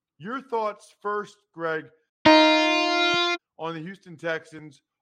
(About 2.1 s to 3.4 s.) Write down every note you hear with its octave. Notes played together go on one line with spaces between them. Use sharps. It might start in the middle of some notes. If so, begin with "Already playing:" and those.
D#4 F4